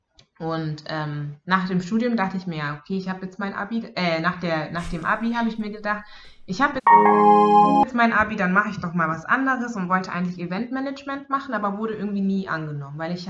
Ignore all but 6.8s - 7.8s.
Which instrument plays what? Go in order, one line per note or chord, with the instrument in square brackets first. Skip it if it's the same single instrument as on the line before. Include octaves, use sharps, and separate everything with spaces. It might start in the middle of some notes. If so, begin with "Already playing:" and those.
[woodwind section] G#2 F3 G#3 [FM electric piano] A#5 C#6
[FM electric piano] G#5 C6
[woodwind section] F3 G#3 C#4